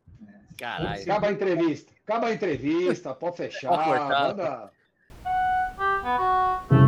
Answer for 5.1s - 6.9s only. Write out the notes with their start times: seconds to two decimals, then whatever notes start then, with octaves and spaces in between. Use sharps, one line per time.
5.26 F#5
5.79 G4
6.04 B3
6.18 F#4
6.70 C2 F2 C#3 A3